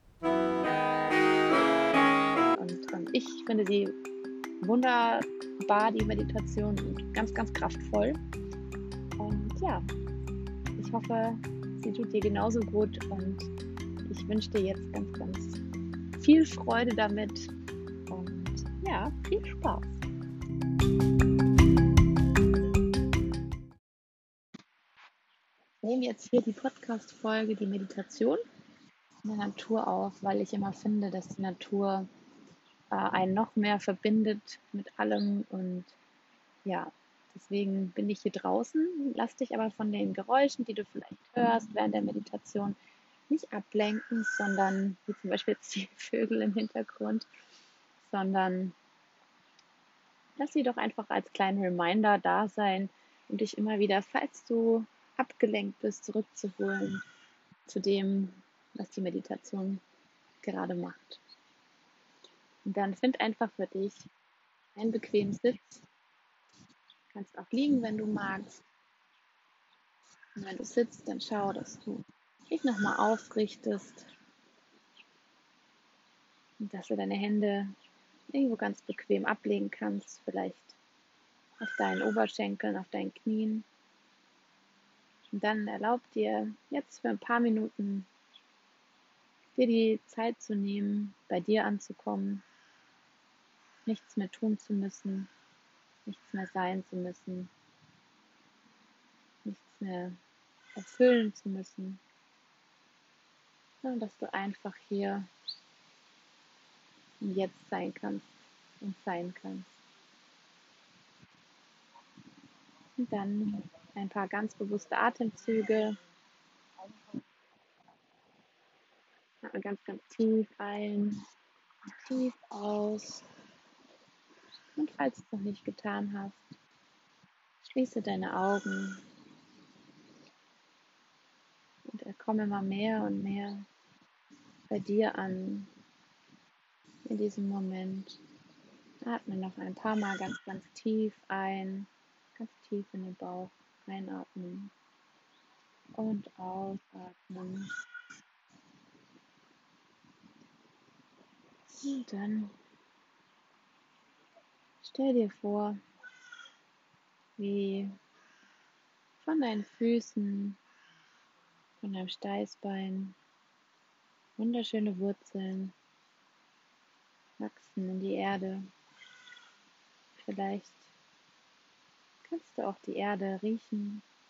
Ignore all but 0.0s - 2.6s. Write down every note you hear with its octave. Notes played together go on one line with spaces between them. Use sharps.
F#2 E3 B3 E4
D#3 G#3 B3 D#4
D#3 G#3 D#4 F#4
C#3 E3 A#3 C#4 E4
D#3 G#3 C#4
B2 A#3 E4